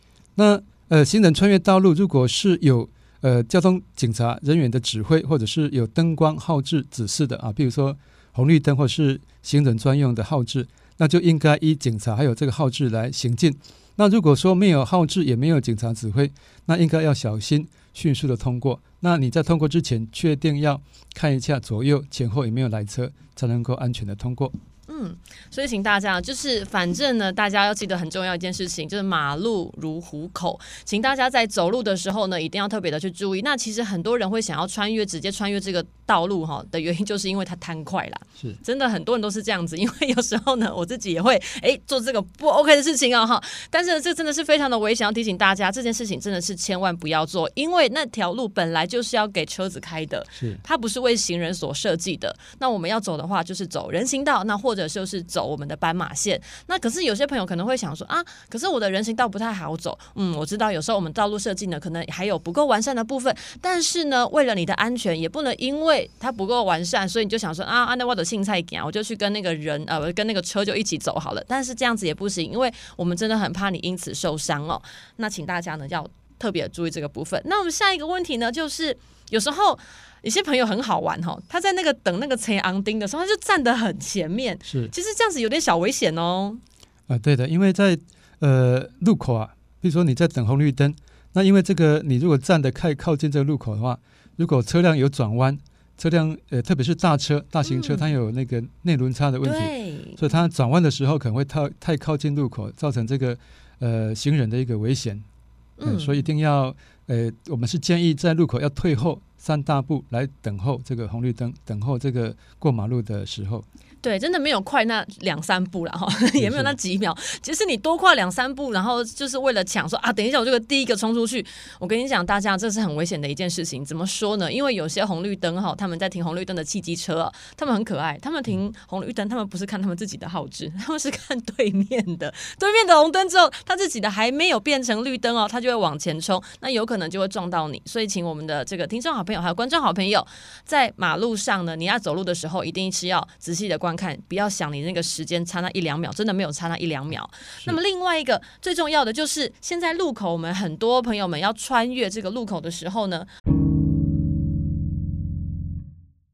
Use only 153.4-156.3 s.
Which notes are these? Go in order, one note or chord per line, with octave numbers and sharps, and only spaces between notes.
F1 C#2 D#3 C#4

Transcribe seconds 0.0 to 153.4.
那呃行人穿越道路，如果是有呃交通警察人员的指挥，或者是有灯光号志指示的啊，譬如说红绿灯或是行人专用的号志。那就应该依警察还有这个号志来行进。那如果说没有号志，也没有警察指挥，那应该要小心，迅速的通过。那你在通过之前，确定要看一下左右前后有没有来车，才能够安全的通过。嗯，所以请大家就是，反正呢，大家要记得很重要一件事情，就是马路如虎口，请大家在走路的时候呢，一定要特别的去注意。那其实很多人会想要穿越，直接穿越这个道路哈的原因，就是因为它贪快啦。是，真的很多人都是这样子，因为有时候呢，我自己也会哎、欸、做这个不 OK 的事情啊哈。但是这真的是非常的危险，要提醒大家，这件事情真的是千万不要做，因为那条路本来就是要给车子开的，是它不是为行人所设计的。那我们要走的话，就是走人行道，那或者就是走我们的斑马线。那可是有些朋友可能会想说啊，可是我的人行道不太好走。嗯，我知道有时候我们道路设计呢，可能还有不够完善的部分。但是呢，为了你的安全，也不能因为它不够完善，所以你就想说啊，那我的青菜点我就去跟那个人呃，跟那个车就一起走好了。但是这样子也不行，因为我们真的很怕你因此受伤哦。那请大家呢要特别注意这个部分。那我们下一个问题呢，就是有时候。有些朋友很好玩哈，他在那个等那个车昂丁的时候，他就站得很前面。是，其实这样子有点小危险哦。啊，对的，因为在呃路口啊，比如说你在等红绿灯，那因为这个你如果站得太靠近这个路口的话，如果车辆有转弯，车辆呃特别是大车、大型车，它有那个内轮差的问题，嗯、所以它转弯的时候可能会太太靠近路口，造成这个呃行人的一个危险。嗯，所以一定要呃，我们是建议在路口要退后。三大步来等候这个红绿灯，等候这个过马路的时候。对，真的没有快那两三步了哈，也没有那几秒。其实你多跨两三步，然后就是为了抢说啊，等一下我这个第一个冲出去。我跟你讲，大家这是很危险的一件事情。怎么说呢？因为有些红绿灯哈，他们在停红绿灯的汽机车，他们很可爱。他们停红绿灯，他们不是看他们自己的号志， 他们是看对面的。对面的红灯之后，他自己的还没有变成绿灯哦，他就会往前冲，那有可能就会撞到你。所以，请我们的这个听众好朋友还有观众好朋友，在马路上呢，你要走路的时候，一定是要仔细的观看，不要想你那个时间差那一两秒，真的没有差那一两秒。那么另外一个最重要的就是，现在路口我们很多朋友们要穿越这个路口的时候呢，